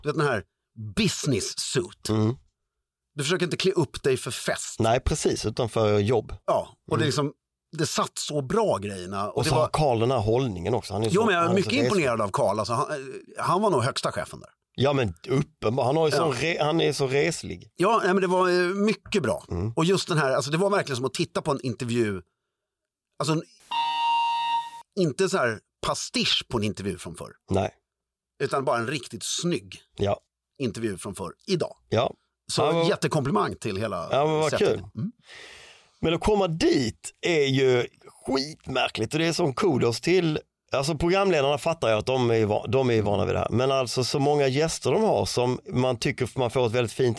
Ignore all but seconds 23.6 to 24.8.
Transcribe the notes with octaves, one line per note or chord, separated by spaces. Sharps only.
G5 A#5